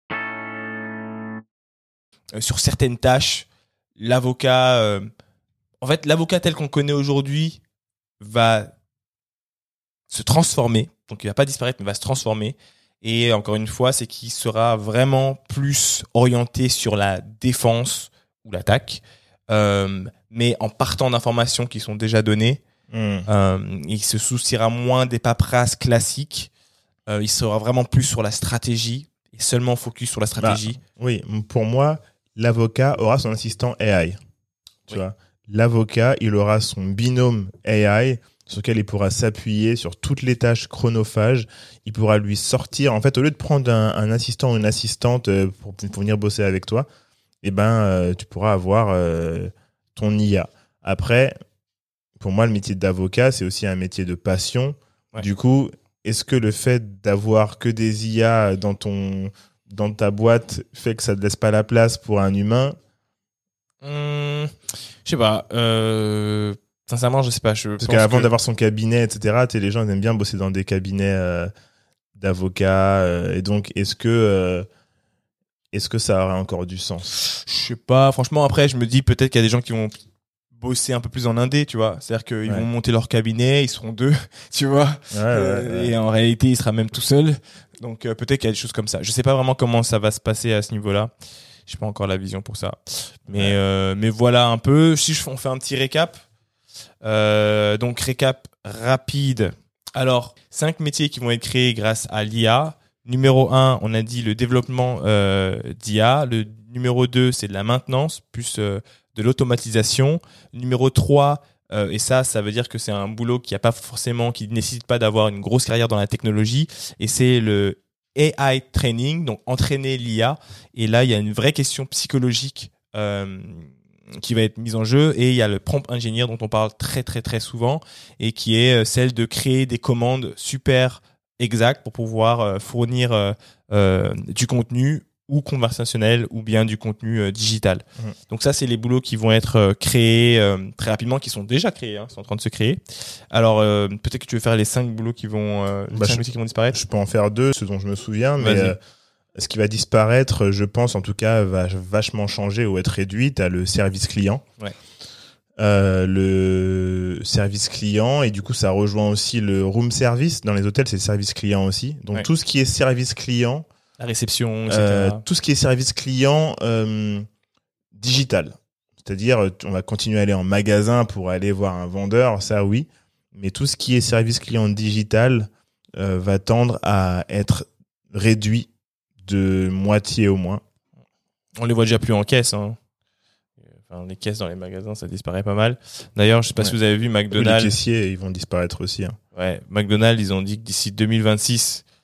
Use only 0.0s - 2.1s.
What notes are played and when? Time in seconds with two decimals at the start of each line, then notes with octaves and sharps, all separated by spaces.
0.11 A2 A3 C#4 D#4 G#4 A4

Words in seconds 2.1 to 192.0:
sur certaines tâches, l'avocat. euh, en fait, l'avocat tel qu'on connaît aujourd'hui va se transformer. Donc il va pas disparaître, mais va se transformer. Et encore une fois, c'est qu'il sera vraiment plus orienté sur la défense ou l'attaque. Euh, mais en partant d'informations qui sont déjà données. Hmm. Euh, il se souciera moins des paperasses classiques. Euh, il sera vraiment plus sur la stratégie et seulement focus sur la stratégie. Oui, pour moi, l'avocat aura son assistant AI. Tu Oui. vois, l'avocat, il aura son binôme AI sur lequel il pourra s'appuyer sur toutes les tâches chronophages. Il pourra lui sortir, en fait, au lieu de prendre un, un assistant ou une assistante euh, pour, pour venir bosser avec toi, eh ben, euh, tu pourras avoir ton IA. Après, pour moi, le métier d'avocat, c'est aussi un métier de passion. Ouais. Du coup, est-ce que le fait d'avoir que des IA dans ton dans ta boîte fait que ça te laisse pas la place pour un humain? Hum, je sais pas. Euh, sincèrement, je sais pas. Je Parce qu'avant que- d'avoir son cabinet, etc., les gens ils aiment bien bosser dans des cabinets euh, d'avocats. euh, et donc, est-ce que est-ce que ça aurait encore du sens? Je sais pas. Franchement, après, je me dis peut-être qu'il y a des gens qui vont bosser un peu plus en indé, tu vois. C'est-à-dire qu'ils Ouais. vont monter leur cabinet, ils seront deux, tu vois. Ouais, Euh. Et en réalité, il sera même tout seul. Donc euh, peut-être qu'il y a des choses comme ça. Je sais pas vraiment comment ça va se passer à ce niveau-là. J'ai pas encore la vision pour ça. Mais euh, mais voilà un peu. Si je, on fait un petit récap. Donc récap rapide. Alors cinq métiers qui vont être créés grâce à l'IA. Numéro un, on a dit le développement euh, d'IA. Le numéro 2, c'est de la maintenance plus euh, de l'automatisation. Numéro 3, euh, et ça, ça veut dire que c'est un boulot qui a pas forcément, qui nécessite pas d'avoir une grosse carrière dans la technologie. Et c'est le AI training, donc entraîner l'IA. Et là, il y a une vraie question psychologique euh, qui va être mise en jeu. Et il y a le prompt engineer dont on parle très très très souvent et qui est euh, celle de créer des commandes super exactes pour pouvoir euh, fournir euh, euh, du contenu ou conversationnel ou bien du contenu euh, digital. Mhm. Donc ça, c'est les boulots qui vont être euh, créés euh, très rapidement, qui sont déjà créés, hein, sont en train de se créer. Alors peut-être que tu veux faire les cinq boulots qui vont, les Bah, cinq je- métiers qui vont disparaître. Je peux en faire deux, ce dont je me souviens, mais ce qui va disparaître, je pense en tout cas, va vachement changer ou être réduit. T'as le service client. Ouais. Euh, le service client et du coup ça rejoint aussi le room service dans les hôtels c'est service client aussi donc Ouais. tout ce qui est service client La réception, etc. Euh, tout ce qui est service client euh, digital. C'est-à-dire, euh, on va continuer à aller en magasin pour aller voir un vendeur, ça oui. Mais tout ce qui est service client digital euh, va tendre à être réduit de moitié au moins. On les voit déjà plus en caisse. Hein. Enfin, les caisses dans les magasins, ça disparaît pas mal. D'ailleurs, je sais pas si vous avez vu Les McDonald's. caissiers, ils vont disparaître aussi. hein. Ouais, McDonald's, ils ont dit que d'ici 2026,